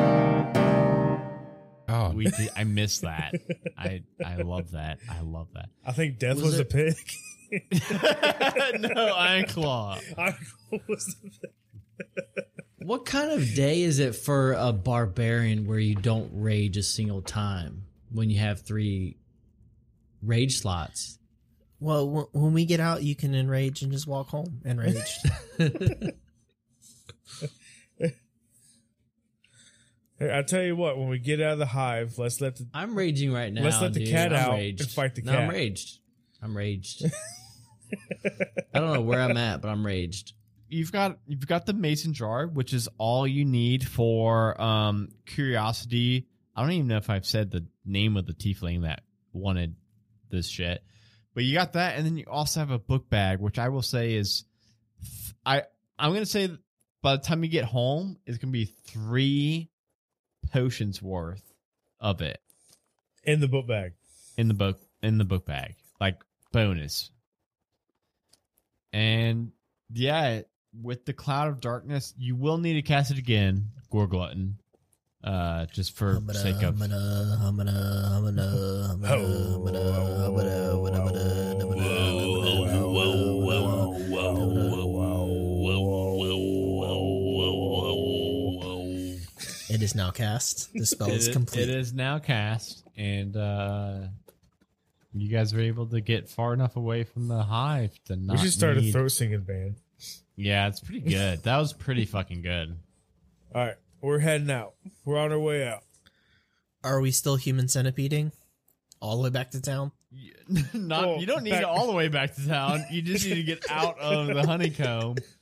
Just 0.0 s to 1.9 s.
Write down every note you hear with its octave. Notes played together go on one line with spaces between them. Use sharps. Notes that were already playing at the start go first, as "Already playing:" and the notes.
Already playing: D2 C3 D#3 G3 A#3
D2 C3 D#3 G3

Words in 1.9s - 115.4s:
God. We did. I miss that. I I love that. I love that. I think Death Was was, a it- pig. no, Iron Claw. I was the pig. What kind of day is it for a barbarian where you don't rage a single time when you have three rage slots? Well, w- when we get out, you can enrage and just walk home enraged. Hey, I tell you what, when we get out of the hive, let's let the I'm raging right now. Let's let the dude. cat I'm out raged. and fight the no, I'm cat. raged. I'm raged. I don't know where I'm at, but I'm raged. you've got you've got the mason jar, which is all you need for um curiosity. I don't even know if I've said the name of the tiefling that wanted this shit, but you got that, and then you also have a book bag, which I will say is, I I'm gonna say by the time you get home, it's gonna be three potions worth of it in the book bag. in the book in the book bag, like bonus. And yeah, with the cloud of darkness, you will need to cast it again, Gorglutton uh, just for the sake of. Humana, It is now cast. The spell is complete. It is now cast, and uh, you guys are able to get far enough away from the hive to not. We just started throwing singing band. Yeah, it's pretty good. that was pretty fucking good. All right we're heading out. We're on our way out. Are we still human centipeding? All the way back to town? not Well, you don't need back- it all the way back to town. You just need to get out of the honeycomb.